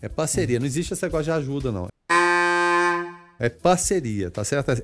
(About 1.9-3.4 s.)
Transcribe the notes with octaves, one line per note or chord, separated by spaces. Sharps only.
F3